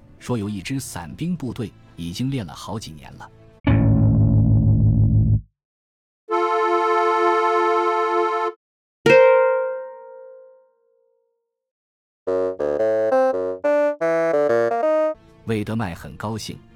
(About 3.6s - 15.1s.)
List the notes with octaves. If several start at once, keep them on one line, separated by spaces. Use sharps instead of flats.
G#1 D2 A2 C#4
F4 A4
A#4 C5
F#2
D2
A2
C4
F#2
D4
E3
D3
A#2
A#3
D#4